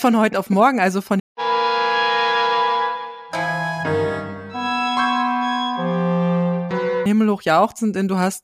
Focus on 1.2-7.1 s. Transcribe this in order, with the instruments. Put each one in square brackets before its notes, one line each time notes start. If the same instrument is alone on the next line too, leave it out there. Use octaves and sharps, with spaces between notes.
[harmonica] A#3 B4 G#5
[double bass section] E3 [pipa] F3 E4 [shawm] G#5
[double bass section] G2 G3 [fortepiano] D#3 [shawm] C#4
[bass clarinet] B3 [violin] E6 G#6
[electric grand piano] C6 C#6 G6
[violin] G#6
[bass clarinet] F3 [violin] G4
[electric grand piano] F#3 [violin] B4